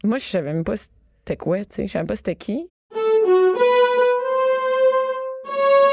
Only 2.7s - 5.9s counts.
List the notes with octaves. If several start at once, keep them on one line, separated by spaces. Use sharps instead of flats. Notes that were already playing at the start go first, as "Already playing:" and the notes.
A4
F#4
B4
C5
C#5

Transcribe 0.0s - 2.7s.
Moi, je savais même pas. si- c'était quoi, tu sais? Je savais pas c'était qui.